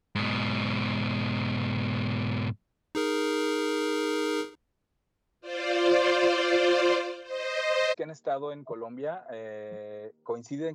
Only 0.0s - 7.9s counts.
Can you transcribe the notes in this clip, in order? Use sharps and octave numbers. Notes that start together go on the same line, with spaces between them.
G#2 B2
D#4 G#4 A#4
F4 C5 D5
C5 D#5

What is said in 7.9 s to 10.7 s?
que han estado en Colombia eh, coinciden